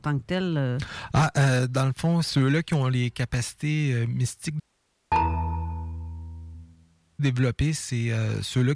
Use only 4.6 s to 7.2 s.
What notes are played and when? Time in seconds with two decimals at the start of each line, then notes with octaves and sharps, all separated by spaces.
5.12 E2 A5 A#5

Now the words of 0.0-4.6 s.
tant que tel. Euh, ah, euh, dans le fond, ceux-là qui ont les capacités euh, mystiques